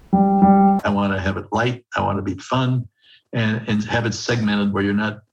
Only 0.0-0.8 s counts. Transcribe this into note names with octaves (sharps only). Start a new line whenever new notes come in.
G3
G3